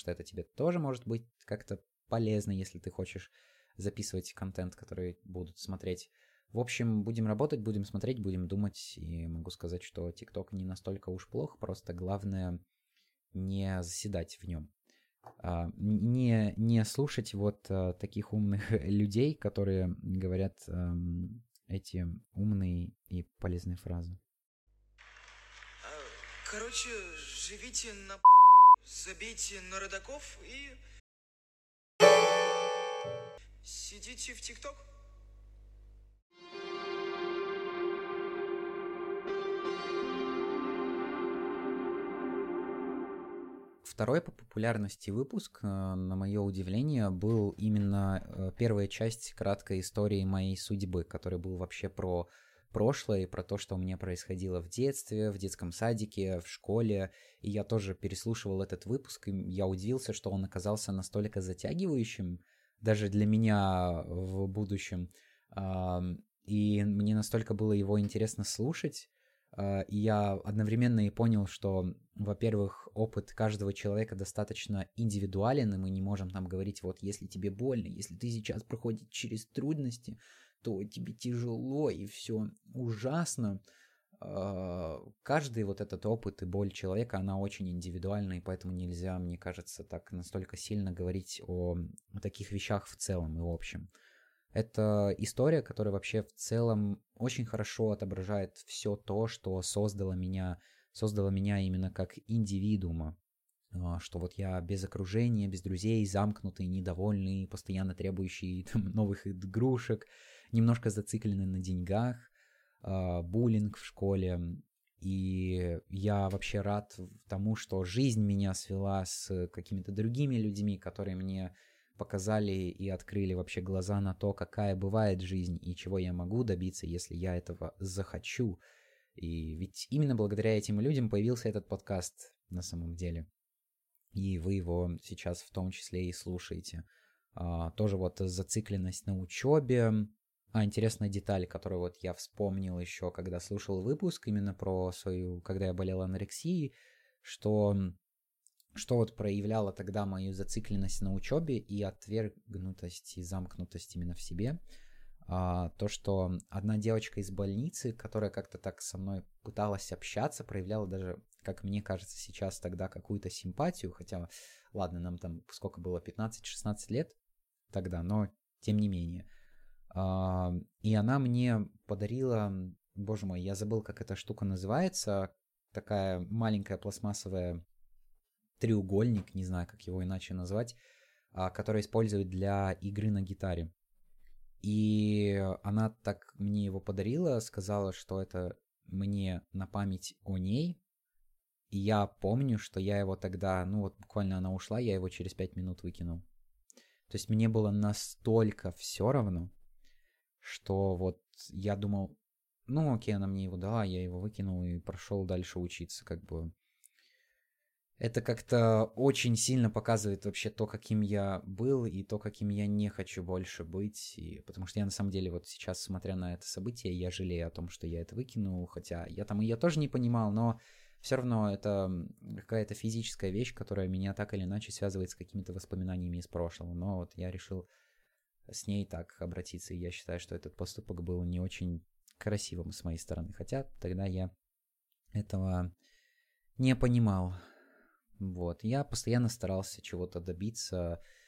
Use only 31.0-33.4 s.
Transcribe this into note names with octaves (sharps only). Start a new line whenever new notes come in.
G#4 A4 B4 C#5 D5 G5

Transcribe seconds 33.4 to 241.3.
сидите в ТикТок. Второй по популярности выпуск, э, на мое удивление, был именно э, первая часть краткой истории моей судьбы, который был вообще про прошлое, про то, что у меня происходило в детстве, в детском садике, в школе. И я тоже переслушивал этот выпуск, и я удивился, что он оказался настолько затягивающим, даже для меня в будущем. И мне настолько было его интересно слушать, и я одновременно и понял, что, во-первых, опыт каждого человека достаточно индивидуален, и мы не можем там говорить, вот если тебе больно, если ты сейчас проходишь через трудности, то тебе тяжело и все ужасно. А, каждый вот этот опыт и боль человека, она очень индивидуальна, и поэтому нельзя, мне кажется, так настолько сильно говорить о таких вещах в целом и в общем. Это история, которая вообще в целом очень хорошо отображает все то, что создало меня, создало меня именно как индивидуума. А, что вот я без окружения, без друзей, замкнутый, недовольный, постоянно требующий там, новых игрушек, немножко зацикленный на деньгах, а, буллинг в школе. И я вообще рад тому, что жизнь меня свела с какими-то другими людьми, которые мне показали и открыли вообще глаза на то, какая бывает жизнь и чего я могу добиться, если я этого захочу. И ведь именно благодаря этим людям появился этот подкаст на самом деле. И вы его сейчас в том числе и слушаете. А, тоже вот зацикленность на учебе. А, интересная деталь, которую вот я вспомнил еще, когда слушал выпуск именно про свою, когда я болел анорексией, что что вот проявляло тогда мою зацикленность на учебе и отвергнутость и замкнутость именно в себе. А, то, что одна девочка из больницы, которая как-то так со мной пыталась общаться, проявляла даже, как мне кажется сейчас тогда, какую-то симпатию, хотя, ладно, нам там сколько было, 15-16 лет тогда, но тем не менее. А, и она мне подарила, боже мой, я забыл, как эта штука называется, такая маленькая пластмассовая треугольник, не знаю, как его иначе назвать, а, который используют для игры на гитаре. И она так мне его подарила, сказала, что это мне на память о ней. И я помню, что я его тогда, ну вот буквально она ушла, я его через пять минут выкинул. То есть мне было настолько все равно, что вот я думал, ну окей, она мне его дала, я его выкинул и прошел дальше учиться, как бы это как-то очень сильно показывает вообще то, каким я был и то, каким я не хочу больше быть. И, потому что я на самом деле вот сейчас, смотря на это событие, я жалею о том, что я это выкинул, хотя я там и я тоже не понимал, но все равно это какая-то физическая вещь, которая меня так или иначе связывает с какими-то воспоминаниями из прошлого. Но вот я решил с ней так обратиться, и я считаю, что этот поступок был не очень красивым с моей стороны. Хотя тогда я этого не понимал. Вот. Я постоянно старался чего-то добиться,